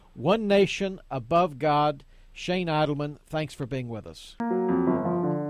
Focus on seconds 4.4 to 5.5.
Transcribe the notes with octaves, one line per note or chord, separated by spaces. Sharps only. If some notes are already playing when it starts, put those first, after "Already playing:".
Already playing: A#3
F#3
F2
G1
F3
D3